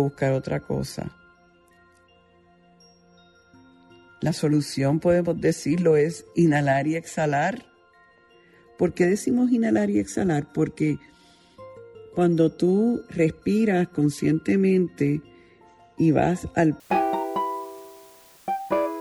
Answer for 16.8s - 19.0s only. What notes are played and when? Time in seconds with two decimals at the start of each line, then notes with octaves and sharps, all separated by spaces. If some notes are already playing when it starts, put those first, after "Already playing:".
16.90 E4 G4 B4 G#5
17.13 A#5
17.36 B5
18.48 G5
18.70 E4 G#4 B4 D5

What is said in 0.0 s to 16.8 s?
buscar otra cosa. La solución, podemos decirlo, es inhalar y exhalar. ¿Por qué decimos inhalar y exhalar? Porque Cuando tú respiras conscientemente y vas al